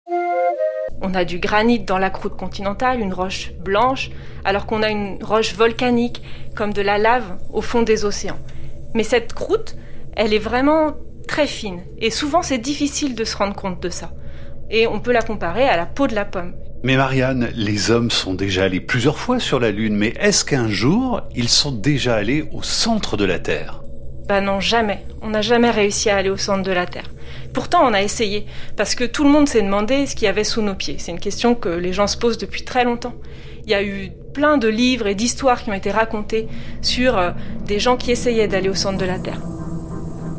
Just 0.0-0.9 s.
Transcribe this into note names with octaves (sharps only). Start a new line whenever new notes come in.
F4 F5
C5
D5
C5 D#5